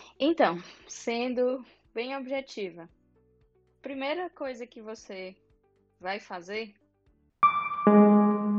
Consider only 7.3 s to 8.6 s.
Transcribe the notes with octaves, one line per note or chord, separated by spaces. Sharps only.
D6
G#3